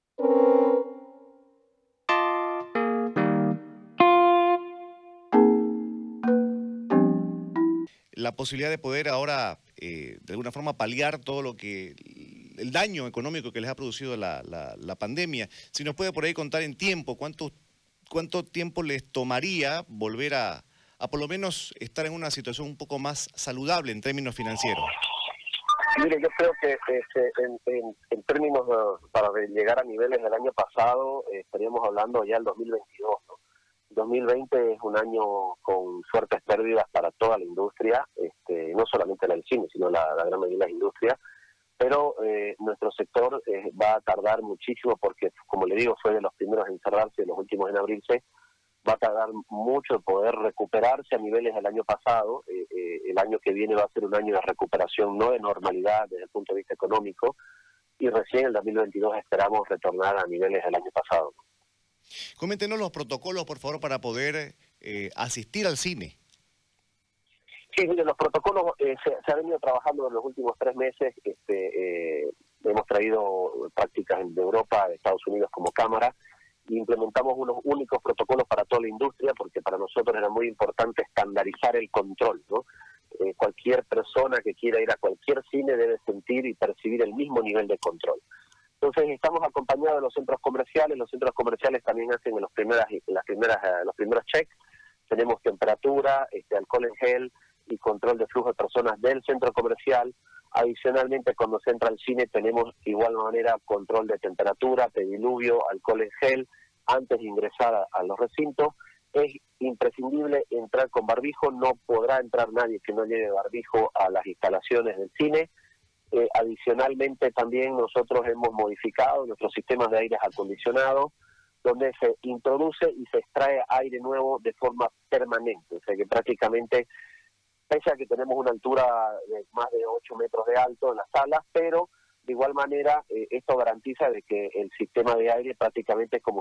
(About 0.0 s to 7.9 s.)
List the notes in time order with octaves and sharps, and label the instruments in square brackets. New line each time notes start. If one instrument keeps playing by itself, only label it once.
[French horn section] C4 C#4 A#4 B4
[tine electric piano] F4 D#5 A5 C6 D6
A#3 G#4
D#3 G3 A#3
[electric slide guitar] F4
[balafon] A#3 C4 D#4 G#4 A#4 A5
A#3 B4
F3 G3 B3 C4 D4 G4
E4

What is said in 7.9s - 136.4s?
la posibilidad de poder ahora, eh, de alguna forma, paliar todo lo que, el daño económico que les ha producido la, la, pandemia? Si nos puede por ahí contar en tiempo, ¿cuánto, cuánto tiempo les tomaría volver a, a por lo menos estar en una situación un poco más saludable en términos financieros? Mire, yo creo que este, en, términos para llegar a niveles del año pasado, eh, estaríamos hablando ya del 2022. ¿no? 2020 es un año con fuertes pérdidas para toda la industria, este, no solamente la del cine, sino la, gran mayoría de las industrias. Eh, nuestro sector eh, va a tardar muchísimo porque, como le digo, fue de los primeros en cerrarse, de los últimos en abrirse va a tardar mucho en poder recuperarse a niveles del año pasado. Eh, eh, el año que viene va a ser un año de recuperación, no de normalidad desde el punto de vista económico, y recién en el 2022 esperamos retornar a niveles del año pasado. Coméntenos los protocolos, por favor, para poder asistir al cine. Sí, los protocolos se, se, ha venido trabajando en los últimos tres meses. Este, hemos traído prácticas de Europa, de Estados Unidos como cámara implementamos unos únicos protocolos para toda la industria porque para nosotros era muy importante estandarizar el control, ¿no? Eh, cualquier persona que quiera ir a cualquier cine debe sentir y percibir el mismo nivel de control. Entonces estamos acompañados de los centros comerciales, los centros comerciales también hacen en los primeras, las primeras, eh, los primeros checks, tenemos temperatura, este, alcohol en gel y control de flujo de personas del centro comercial, Adicionalmente, cuando se entra al cine tenemos igual manera control de temperatura, pediluvio, alcohol en gel, antes de ingresar a, los recintos. Es imprescindible entrar con barbijo, no podrá entrar nadie que no lleve barbijo a las instalaciones del cine. Eh, adicionalmente, también nosotros hemos modificado nuestros sistemas de aire acondicionado, donde se introduce y se extrae aire nuevo de forma permanente, o sea que prácticamente pese a que tenemos una altura de más de 8 metros de alto en las salas, pero de igual manera eh, esto garantiza de que el sistema de aire prácticamente es como